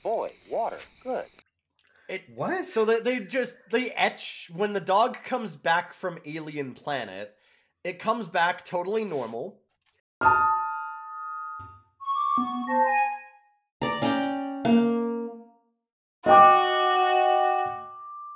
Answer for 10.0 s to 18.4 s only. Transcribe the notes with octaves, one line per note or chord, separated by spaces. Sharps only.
A5 D#6 F6
C#6
D6
B3
C5 A5 A#6
G#5
D5 A#5
C#4 D5 G5 A#5
A#3
F#4 D#5 G5 D6